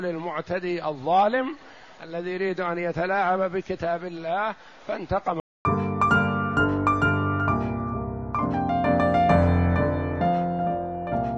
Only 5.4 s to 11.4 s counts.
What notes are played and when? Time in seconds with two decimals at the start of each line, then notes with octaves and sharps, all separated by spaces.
5.65 G2 D3 G3 A#3 D6
6.01 D6
6.10 G2 D3 G3 A#3 F6
6.57 G1 G2 D3 F6
6.87 D6
7.02 G1 G2 D3 F6
7.40 F6
7.47 C2 A#2 G3 A#3 D6
7.93 C2 A#2 G3 A#3
8.35 D6
8.39 F2 C3 A#3 D4 C6
8.54 G5
8.69 F5
8.84 F2 C3 A#3 D4 D5
9.00 D5
9.14 F5
9.29 F1 F2 D3 D5
9.75 F1 F2 D3 D5
10.20 F2 F3 C4 F5
10.59 F5
10.66 F2 F3 C4 D5
11.07 D5
11.12 C2 A#2 A#3 F5